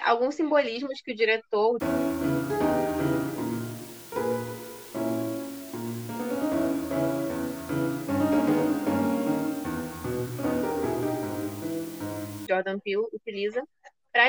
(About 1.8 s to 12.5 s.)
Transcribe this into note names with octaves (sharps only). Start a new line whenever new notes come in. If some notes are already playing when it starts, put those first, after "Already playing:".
E2 C#4 E4
C#3 E3
G#4
E2 D#4 G4
C#3 E3
A#2
A#4
A#2 G#4 B4
A#2 C#4 E4
A#2
A#3
B3
C#4
D#4
E2 C#4 E4
C#3 E3 C#4 E4
E2
C#3 E3
G2 C#4
D#4
A#3 C#4
D#3 G#3 B3
G2 A#3 C#4
D#3
E2
B2
C#4
E2 B3 D#4
G4 A#4
B2 E4 G#4
D#4 G4
G#2
E3
G#2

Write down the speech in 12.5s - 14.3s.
Jordan Peele, utiliza para